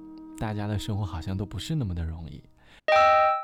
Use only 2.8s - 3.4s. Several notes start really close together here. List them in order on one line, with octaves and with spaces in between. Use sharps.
D#5 G5 E6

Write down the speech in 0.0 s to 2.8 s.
大家的生活好像都不是那么的容易，